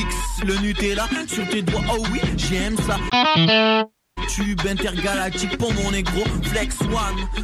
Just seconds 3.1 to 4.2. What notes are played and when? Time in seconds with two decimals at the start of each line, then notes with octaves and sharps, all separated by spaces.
3.13 B3
3.25 D#4
3.37 E3
3.48 A3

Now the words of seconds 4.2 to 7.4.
Tube intergalactique pour mon négro. Flex One,